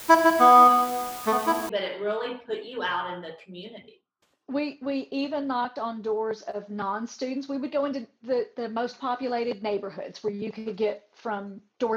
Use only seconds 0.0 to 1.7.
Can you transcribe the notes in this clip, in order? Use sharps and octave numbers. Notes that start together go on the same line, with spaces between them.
E4
E4
B3
A3
B3
E4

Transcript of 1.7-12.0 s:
But it really put you out in the community. We we even knocked on doors of non-students. We would go into the, the most populated neighborhoods where you could get from door